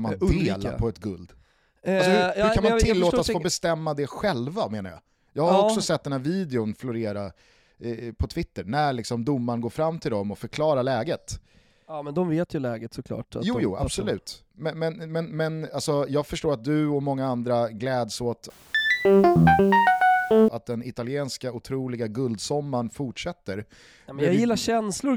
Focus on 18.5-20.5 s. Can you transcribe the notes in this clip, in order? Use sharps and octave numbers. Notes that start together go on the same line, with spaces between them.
A6
B6
G3
F4
E2
G5
G3
A#5
F#5
F#5
A3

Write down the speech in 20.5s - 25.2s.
att den italienska otroliga guldsommaren fortsätter. Ja, men jag gillar känslor